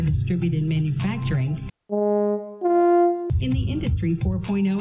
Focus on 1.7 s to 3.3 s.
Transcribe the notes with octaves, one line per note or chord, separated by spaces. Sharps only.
G#3
F4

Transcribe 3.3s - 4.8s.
in the Industry 4.0